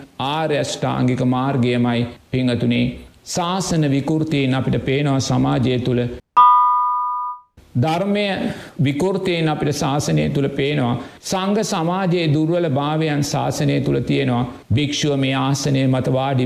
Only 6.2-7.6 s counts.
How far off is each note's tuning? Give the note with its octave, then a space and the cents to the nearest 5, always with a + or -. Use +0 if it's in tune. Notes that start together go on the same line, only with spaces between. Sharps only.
B5 +0 D#6 -35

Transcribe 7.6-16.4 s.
ධර්මය විකෘතියෙන් අපිට ශාසනය තුළ පේනවා. සංඝ සමාජයේ දුර්වල භාවයන් ශාසනය තුළ තියෙනවා. භික්‍ෂුව මේ ආසනය මත වාඩි